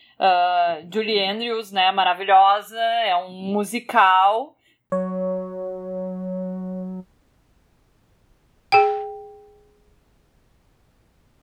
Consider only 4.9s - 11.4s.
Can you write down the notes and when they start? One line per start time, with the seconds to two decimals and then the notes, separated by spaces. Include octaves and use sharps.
4.92 F#3 C#5
8.72 G#4 G5